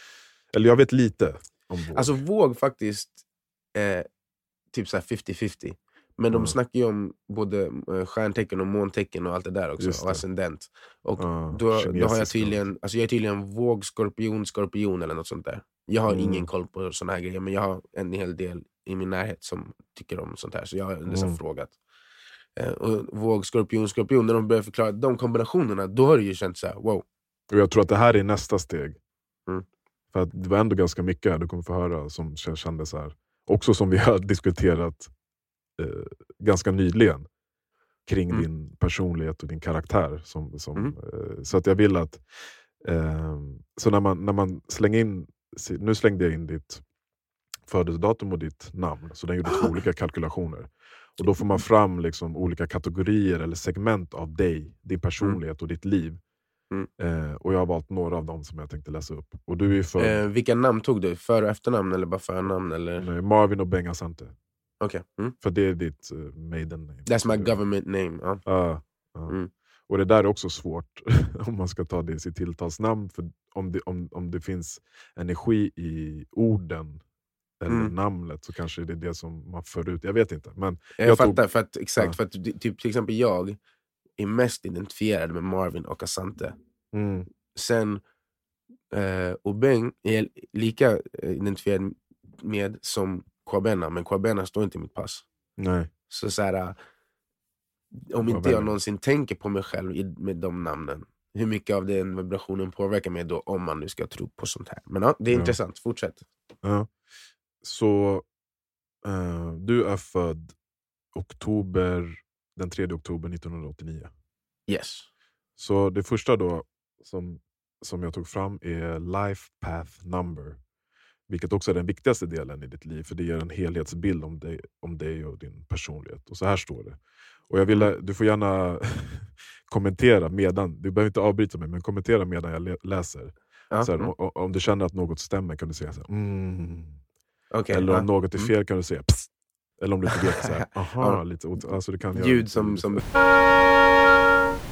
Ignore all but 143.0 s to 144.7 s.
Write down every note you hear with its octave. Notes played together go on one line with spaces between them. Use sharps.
C#4 A#4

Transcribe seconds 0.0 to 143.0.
Eller jag vet lite om våg. Alltså våg faktiskt, eh, typ så här 50-50. Men de Mm. snackar ju om både eh, stjärntecken och måntecken och allt det där också. Just Och det. ascendent. Och Ja, då, då har jag tydligen, alltså jag är tydligen våg, skorpion, eller något sånt där. Jag har Mm. ingen koll på såna här grejer, men jag har en hel del i min närhet som tycker om sånt här. Så jag har nästan Mm. frågat. Eh, och våg, skorpion, skorpion, när de börjar förklara de kombinationerna, då har det ju känts så här: wow. Och jag tror att det här är nästa steg. Mm. För att det var ändå ganska mycket här du kommer få höra som kän- kändes så här. Också som vi har diskuterat eh, ganska nyligen. Kring Mm. din personlighet och din karaktär. Som, som, Mm. eh, så att jag vill att... Eh, så när man, när man slänger in... Nu slängde jag in ditt födelsedatum och ditt namn. Så den gjorde två olika kalkylationer. Och Då får man fram liksom olika kategorier eller segment av dig, din personlighet och ditt liv. Mm. Eh, och Jag har valt några av dem som jag tänkte läsa upp. Och du är för Eh, vilka namn tog du? För och efternamn eller bara förnamn? Eller? eh, Marvin och Benga Sante. Okej. Mm. För det är ditt uh, maiden name. That's my government name. Ja. Mm. Och det där är också svårt om man ska ta det i sitt tilltalsnamn. För om det, om, om det finns energi i orden eller Mm. namnet så kanske det är det som man för ut. Jag vet inte. Men Jag, Jag tog- fattar, för att, exakt. Ja. För att, ty- typ, till exempel jag är mest identifierad med Marvin och Asante. mm, Sen eh, Obeng är jag lika eh, identifierad med som Kwabena, men Kwabena står inte i mitt pass. nej. Så, så här, eh, om inte jag någonsin tänker på mig själv med de namnen, hur mycket av den vibrationen påverkar mig då om man nu ska tro på sånt här? Men ja, det är Ja. intressant, fortsätt. Ja. Så eh, du är född oktober, den 3 oktober 1989. Yes. Så det första då som, som jag tog fram är Life Path Number. Vilket också är den viktigaste delen i ditt liv, för det ger en helhetsbild om dig, om dig och din personlighet. Och så här står det. Och jag vill, du får gärna kommentera medan, du behöver inte avbryta mig, men kommentera medan jag lä- läser. Ja, Så här, mm. Om du känner att något stämmer kan du säga så här, mm. Okej, Eller ja. om något är Mm. fel kan du säga psst. Eller om du inte vet, så här, aha, lite, alltså du kan Ljud som, som,